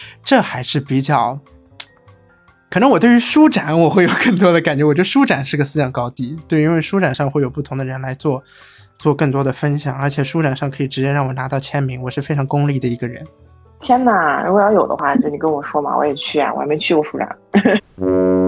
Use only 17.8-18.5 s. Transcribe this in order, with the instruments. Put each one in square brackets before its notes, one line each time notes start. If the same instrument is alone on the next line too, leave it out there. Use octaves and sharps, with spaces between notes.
[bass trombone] F#2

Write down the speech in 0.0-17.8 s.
这还是比较。可能我对于书展我会有更多的感觉，我觉得书展是个思想高地，对，因为书展上会有不同的人来做做更多的分享，而且书展上可以直接让我拿到签名，我是非常功利的一个人。天哪！如果要有的话，就你跟我说嘛，我也去啊，我还没去过书展。